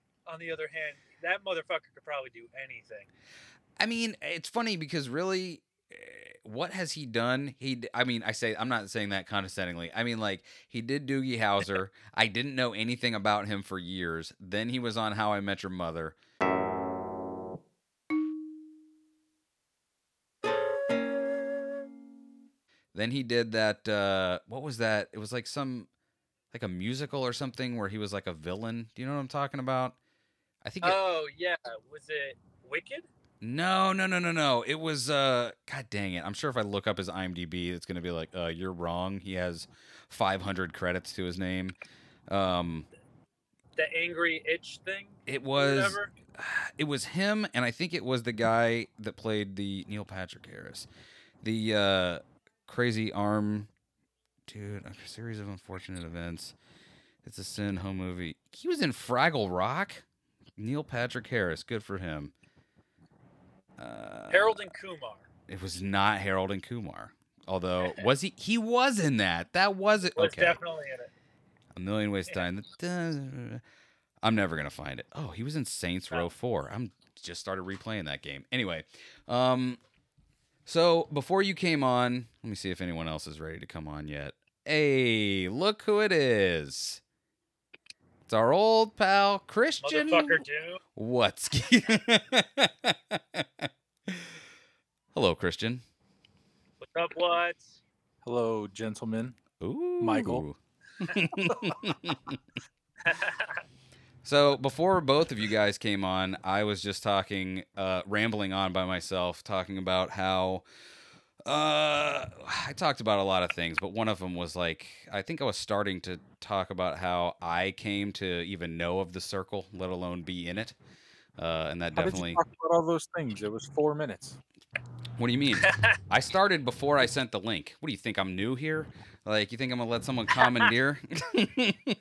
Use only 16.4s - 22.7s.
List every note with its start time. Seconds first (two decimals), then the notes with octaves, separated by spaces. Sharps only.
16.41 A1 F#2 E5
18.10 D#4
20.44 G#4 A4 C5 C#5
20.89 A#3 C#4